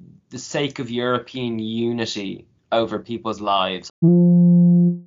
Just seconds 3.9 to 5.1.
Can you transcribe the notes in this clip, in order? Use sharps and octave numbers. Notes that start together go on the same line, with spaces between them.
E3
F3